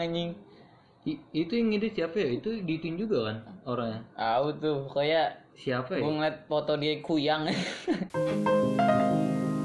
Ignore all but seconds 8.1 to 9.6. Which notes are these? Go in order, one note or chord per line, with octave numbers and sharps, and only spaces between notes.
D#3 C5
G#3
G#3 C5
C3
G#3 F5
D#5
C3
F5
D#3
D#3
D#3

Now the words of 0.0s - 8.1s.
anjing. I- itu yang ngedit siapa ya? Itu ditin juga kan orangnya? Tahu tuh pokoknya siapa gue ya ngeliat foto dia kuyang.